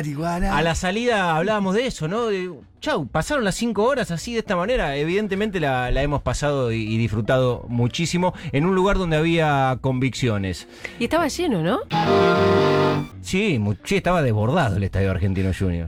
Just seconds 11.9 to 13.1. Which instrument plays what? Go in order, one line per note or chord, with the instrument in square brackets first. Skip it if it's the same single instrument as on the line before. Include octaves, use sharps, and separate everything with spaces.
[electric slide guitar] E3 G#3 [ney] G#5
[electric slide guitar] G2 B3 D4 [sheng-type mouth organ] A#3 D#4 F4 [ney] G4
[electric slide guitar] F3
[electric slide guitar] G2 F3 [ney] G4
[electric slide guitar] D3 B3
[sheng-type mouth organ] D6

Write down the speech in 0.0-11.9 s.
a la salida hablábamos de eso, ¿no? De, chau, pasaron las 5 horas así de esta manera. Evidentemente la, la hemos pasado y, y disfrutado muchísimo en un lugar donde había convicciones. Y estaba lleno, ¿no?